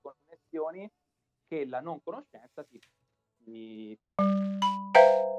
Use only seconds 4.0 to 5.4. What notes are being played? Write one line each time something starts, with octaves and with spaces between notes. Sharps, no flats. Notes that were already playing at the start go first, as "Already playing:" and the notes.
G3
B5
B4 C5 E5 F5 G5 A#5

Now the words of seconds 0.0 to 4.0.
connessioni che la non conoscenza ti, ti,